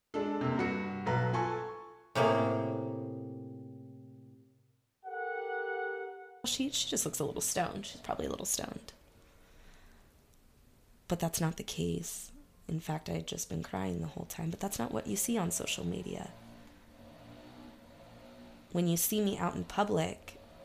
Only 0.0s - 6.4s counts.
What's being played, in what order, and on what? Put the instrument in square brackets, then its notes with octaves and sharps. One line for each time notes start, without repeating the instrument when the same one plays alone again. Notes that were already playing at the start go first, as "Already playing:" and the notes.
[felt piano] G#3 D4 A4
C3 A#3
G2 F#4 C#7
B1 A4 B4 A#5
F4 A4 G#5 A5 C#6
[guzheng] A2 C3 A#3 G#4
[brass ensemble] G4 A4 A#4 F#5